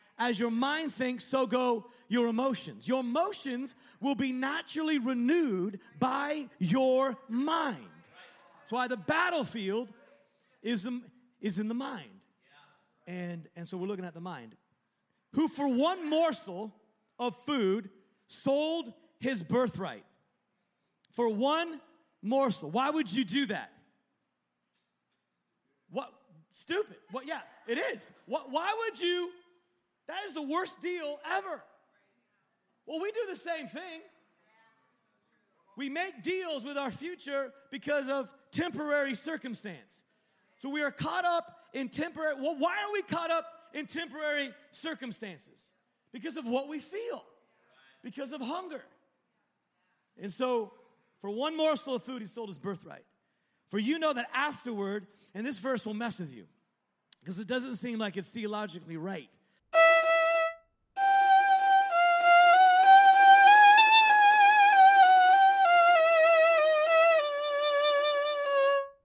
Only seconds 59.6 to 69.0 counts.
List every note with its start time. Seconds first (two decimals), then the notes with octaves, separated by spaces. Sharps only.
59.74 E5
60.05 E5
60.98 G5
61.61 G5
61.92 F5
62.23 F5
62.53 F#5
62.85 G5
63.16 G5
63.46 G#5
63.78 A5
64.09 G#5
64.72 G5
65.02 F#5
65.33 G5
65.64 F5
65.95 E5
66.58 D#5
66.88 E5
67.20 D5
68.45 C#5